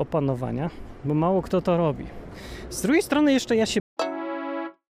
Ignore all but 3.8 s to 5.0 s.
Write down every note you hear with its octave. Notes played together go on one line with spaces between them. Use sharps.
F#3 C#4 E4 E5